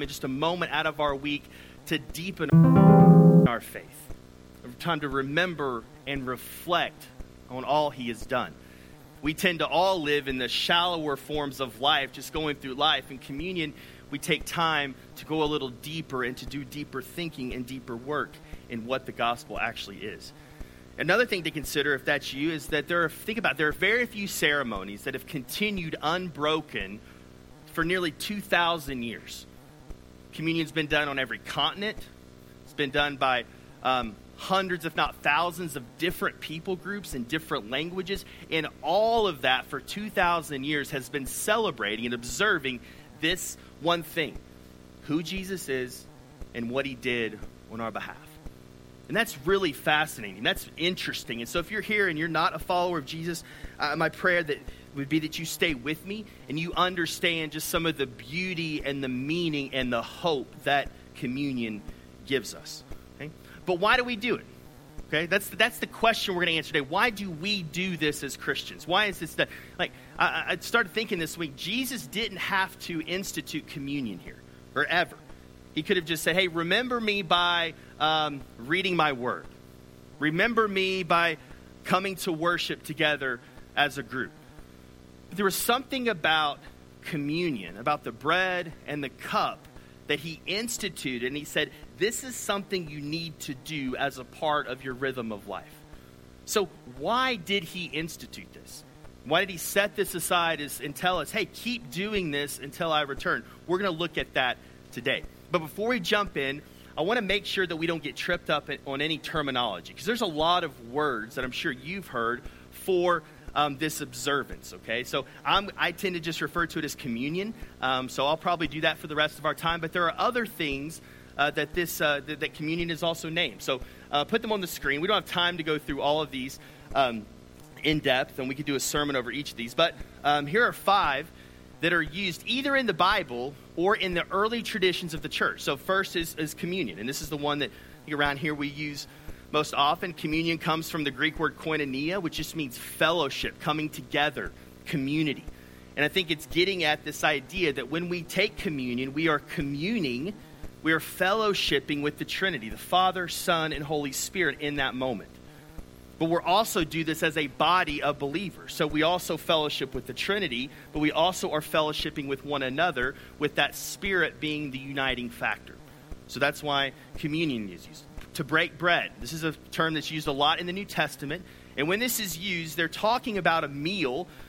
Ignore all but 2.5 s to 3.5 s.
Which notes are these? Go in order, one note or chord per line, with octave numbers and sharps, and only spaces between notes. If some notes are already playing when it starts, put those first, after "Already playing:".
E3
C4
G3
G#3
F3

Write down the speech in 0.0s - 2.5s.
and just a moment out of our week to deepen